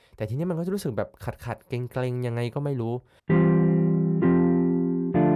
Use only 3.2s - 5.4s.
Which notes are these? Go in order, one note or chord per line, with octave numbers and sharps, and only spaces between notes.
E3 G3 C4 F4 G4
F3 C4 F4 G4
D3 F3 A3 D4 F4